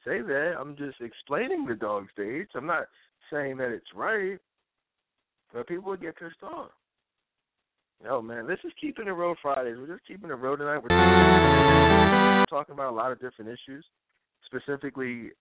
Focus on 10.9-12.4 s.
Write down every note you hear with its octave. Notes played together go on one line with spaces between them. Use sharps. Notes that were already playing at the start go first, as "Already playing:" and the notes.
Already playing: F2 A4
F#3
E2
C#3
E2
G3
B3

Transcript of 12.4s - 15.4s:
talking about a lot of different issues, specifically